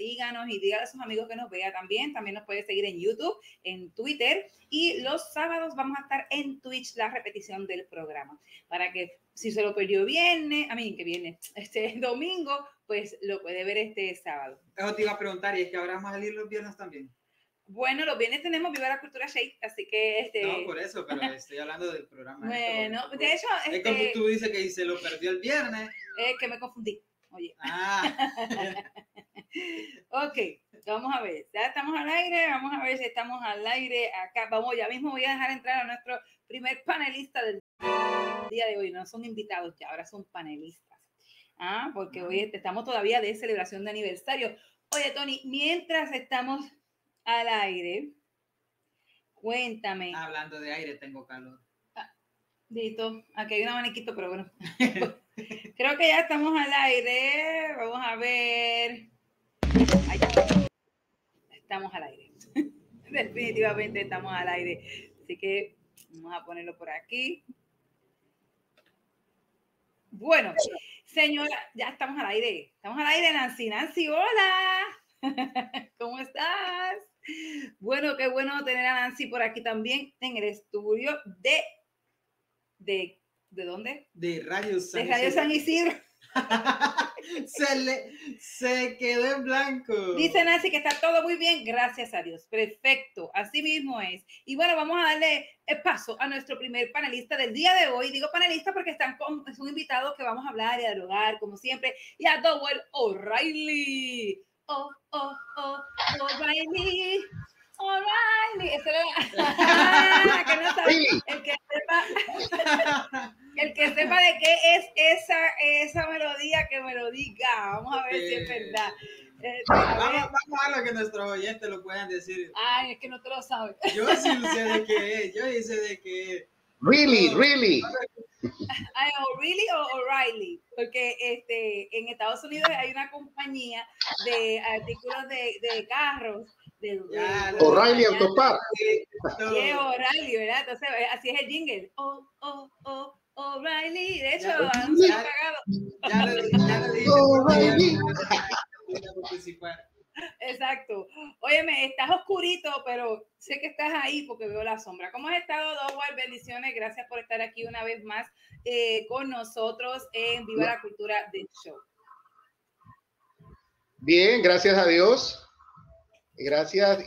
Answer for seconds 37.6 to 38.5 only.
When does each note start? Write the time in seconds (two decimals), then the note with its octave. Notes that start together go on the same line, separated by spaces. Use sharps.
37.82 G#3 A#3 F#4 B4 D5 A5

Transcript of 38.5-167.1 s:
día de hoy. No son invitados ya, ahora son panelistas. Ah, porque hoy estamos todavía de celebración de aniversario. Oye, Tony, mientras estamos al aire, cuéntame. Hablando de aire, tengo calor. Ah, Dito, aquí hay un abaniquito, pero bueno. Creo que ya estamos al aire. Vamos a ver. Estamos al aire. Definitivamente estamos al aire. Así que vamos a ponerlo por aquí. Bueno, señora, ya estamos al aire. Estamos al aire, Nancy. Nancy, hola. ¿Cómo estás? Bueno, qué bueno tener a Nancy por aquí también en el estudio de, de ¿De dónde? De Radio San De Radio San Isidro. se, le, se quedó en blanco. Dice Nancy que está todo muy bien, gracias a Dios. Perfecto, así mismo es. Y bueno, vamos a darle el paso a nuestro primer panelista del día de hoy. Digo panelista porque están con, es un invitado que vamos a hablar y a dialogar, como siempre, y a Dowell O'Reilly. Oh, oh, oh, O'Reilly. O'Reilly. Eso era... que no sabe, el que sepa. El que sepa de qué es esa, esa melodía, que me lo diga. Vamos a ver si es verdad. Eh, vamos, a ver lo que nuestros oyentes lo puedan decir. Ay, es que no te lo sabes. Yo sí sé de qué es, yo sé de qué es. Really, really. Ay, O'Reilly o O'Reilly, porque este, en Estados Unidos hay una compañía de artículos de, de carros. De, O'Reilly Autopart. Sí, O'Reilly, ¿verdad? Entonces, así es el jingle. Oh, oh, oh, O'Reilly. De hecho, han pagado. Ya lo, ya lo O'Reilly. Exacto. Óyeme, estás oscurito, pero sé que estás ahí porque veo la sombra. ¿Cómo has estado, Dowell? Bendiciones. Gracias por estar aquí una vez más eh, con nosotros en Viva la Cultura del Show. Bien, gracias a Dios. Gracias